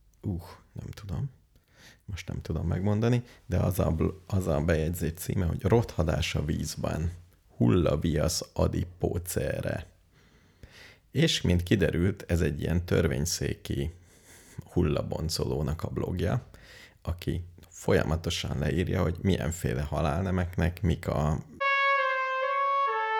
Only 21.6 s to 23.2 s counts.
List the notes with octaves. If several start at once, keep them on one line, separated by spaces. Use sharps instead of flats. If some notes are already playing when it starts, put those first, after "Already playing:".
Already playing: C#5
C5
C#5
A4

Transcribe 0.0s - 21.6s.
Uh, nem tudom. Most nem tudom megmondani, de az a, az a bejegyzés címe, hogy rothadás a vízben, hullaviasz adipócere. És, mint kiderült, ez egy ilyen törvényszéki hullaboncolónak a blogja, aki folyamatosan leírja, hogy milyenféle halálnemeknek mik a...